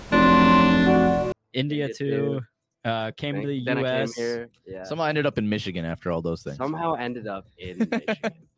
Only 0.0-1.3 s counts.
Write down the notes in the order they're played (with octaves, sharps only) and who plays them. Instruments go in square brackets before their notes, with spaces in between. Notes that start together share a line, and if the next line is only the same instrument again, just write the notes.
[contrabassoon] F1 [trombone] F#3 [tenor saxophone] D4 [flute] C6
[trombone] F#4 [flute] D5